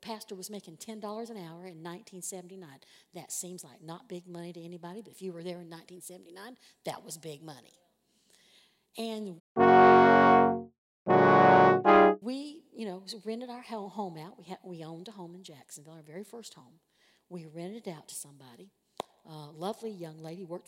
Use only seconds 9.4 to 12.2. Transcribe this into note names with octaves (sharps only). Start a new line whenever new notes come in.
F#2 C#3 A#3 F#4
A#2 D3 F#3 G#3 F#4
G3 D#4 F4 G#4